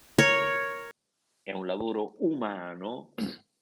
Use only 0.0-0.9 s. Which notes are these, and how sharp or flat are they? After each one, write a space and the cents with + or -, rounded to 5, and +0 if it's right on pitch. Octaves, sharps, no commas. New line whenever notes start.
A#4 +0 C#5 +0